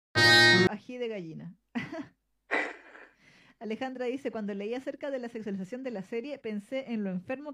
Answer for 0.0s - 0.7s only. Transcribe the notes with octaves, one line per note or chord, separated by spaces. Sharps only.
A#2 D#4
F#3